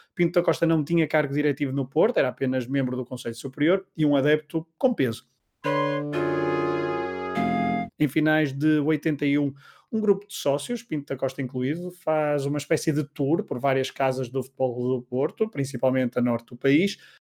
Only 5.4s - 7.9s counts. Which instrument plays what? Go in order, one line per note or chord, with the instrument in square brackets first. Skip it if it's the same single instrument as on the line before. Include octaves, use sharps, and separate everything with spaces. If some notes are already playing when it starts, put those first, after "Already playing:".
[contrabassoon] D3 [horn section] B4 C6 [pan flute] C#5
[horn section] F#2 G#4 [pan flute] F4
[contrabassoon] F1 [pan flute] F5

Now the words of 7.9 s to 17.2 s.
Em finais de 81, um grupo de sócios, Pinto da Costa incluído, faz uma espécie de tour por várias casas do futebol do Porto, principalmente a norte do país,